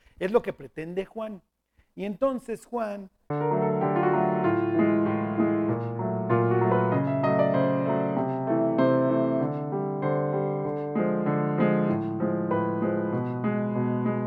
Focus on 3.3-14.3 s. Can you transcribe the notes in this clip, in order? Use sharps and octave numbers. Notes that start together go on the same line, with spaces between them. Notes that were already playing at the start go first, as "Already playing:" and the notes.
Already playing: D3
A#4
F#3 A3
A4
D3 G4
F4
F#4
F#3 A3
A2 F4
E3 G#3
A2
E3 G#3
A#2
F#3 A3
A#2 F4
F#4
F#3 A3
B4
C#3 D#5
E5
F#3 A3 D#5
D5
C#3 C5
F#3 A3
C3
E3 A3
C3 C5
E3 A3
D3
G3
D3 C5
G3
D3
F3 G#3
D3
F3 G#3
A2
F3 G#3
A2 B4
F3 G#3
B2
G#3
B2
G#3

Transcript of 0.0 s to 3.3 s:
Es lo que pretende Juan. Y entonces Juan